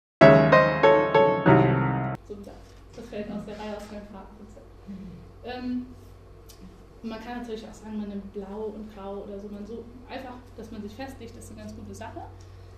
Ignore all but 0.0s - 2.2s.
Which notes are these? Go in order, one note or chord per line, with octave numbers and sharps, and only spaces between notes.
D#2 C#3 G#3 C#5 E5
C5 D#5
A4 C#5
A4 C#5
C2 C3 D#3 F#3